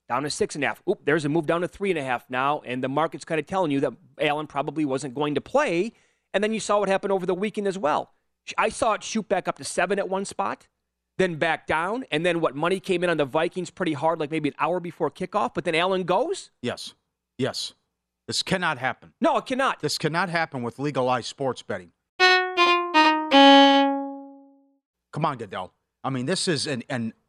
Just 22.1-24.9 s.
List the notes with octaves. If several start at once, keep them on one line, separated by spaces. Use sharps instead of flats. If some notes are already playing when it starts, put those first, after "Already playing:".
F#4
F4
D#4
C#4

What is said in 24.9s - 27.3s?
Come on, Goodell. I mean, this is an, an